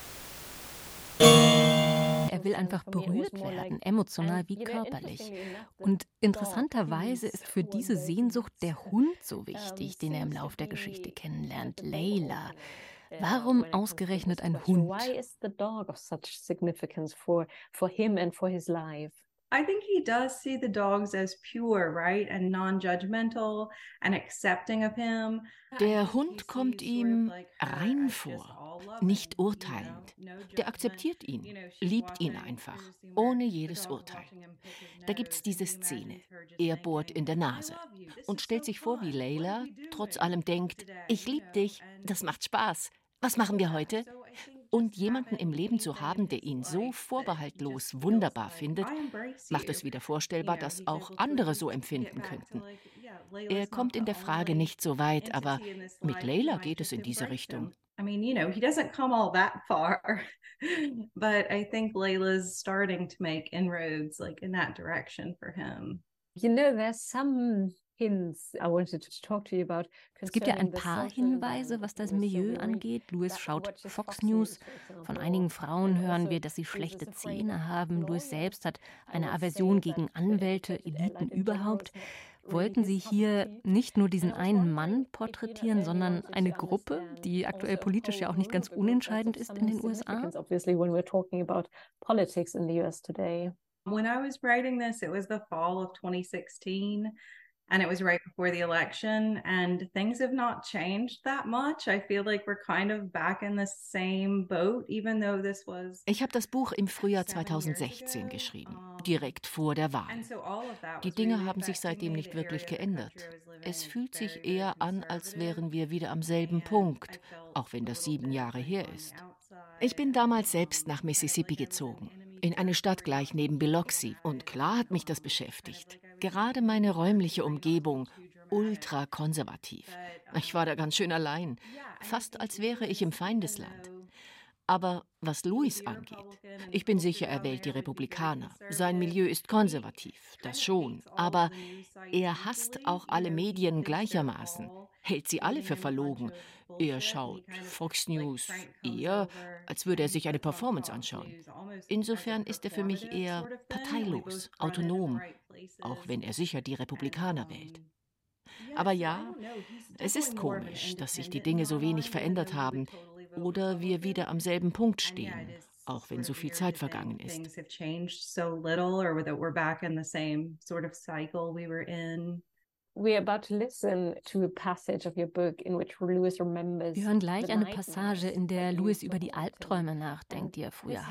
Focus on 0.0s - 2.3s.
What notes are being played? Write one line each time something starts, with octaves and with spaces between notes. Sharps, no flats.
D#3 E3 A#3 F5 C#6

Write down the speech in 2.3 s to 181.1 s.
Er will einfach berührt werden, emotional wie körperlich. Und interessanterweise ist für diese Sehnsucht der Hund so wichtig, den er im Lauf der Geschichte kennenlernt, Layla. Warum ausgerechnet ein Hund? Why is the dog of such significance for for him and for his life? I think he does see the dogs as pure, right? And non-judgmental and accepting of him. Der Hund kommt ihm rein vor, nicht urteilend. Der akzeptiert ihn, liebt ihn einfach, ohne jedes Urteil. Da gibt es diese Szene. Er bohrt in der Nase und stellt sich vor, wie Layla trotz allem denkt, ich liebe dich, das macht Spaß. Was machen wir heute? Und jemanden im Leben zu haben, der ihn so vorbehaltlos wunderbar findet, macht es wieder vorstellbar, dass auch andere so empfinden könnten. Er kommt in der Frage nicht so weit, aber mit Leila geht es in diese Richtung. I mean, you know, he doesn't come all that far, but I think Layla's starting to make inroads like in that direction for him. You know, there's some es gibt ja ein paar Hinweise, was das Milieu angeht. Louis schaut Fox News. Von einigen Frauen hören wir, dass sie schlechte Zähne haben. Louis selbst hat eine Aversion gegen Anwälte, Eliten überhaupt. Wollten Sie hier nicht nur diesen einen Mann porträtieren, sondern eine Gruppe, die aktuell politisch ja auch nicht ganz unentscheidend ist in den USA? When I was writing this, it was the fall of 2016 and it was right before the election and things have not changed that much. I feel like we're kind of back in the same boat even though this was ich habe das buch im frühjahr 2016 geschrieben direkt vor der wahl. die dinge haben sich seitdem nicht wirklich geändert. Es fühlt sich eher an als wären wir wieder am selben punkt auch wenn das sieben jahre her ist. ich bin damals selbst nach Mississippi gezogen, in eine Stadt gleich neben Biloxi. Und klar hat mich das beschäftigt. Gerade meine räumliche Umgebung, ultra konservativ. Ich war da ganz schön allein, fast als wäre ich im Feindesland. Aber was Louis angeht, ich bin sicher, er wählt die Republikaner. Sein Milieu ist konservativ, das schon. Aber er hasst auch alle Medien gleichermaßen, hält sie alle für verlogen. Er schaut Fox News eher, als würde er sich eine Performance anschauen. Insofern ist er für mich eher parteilos, autonom, auch wenn er sicher die Republikaner wählt. Aber ja, es ist komisch, dass sich die Dinge so wenig verändert haben oder wir wieder am selben Punkt stehen, auch wenn so viel Zeit vergangen ist. Wir hören gleich eine Passage, in der Louis über die Albträume nachdenkt, die er früher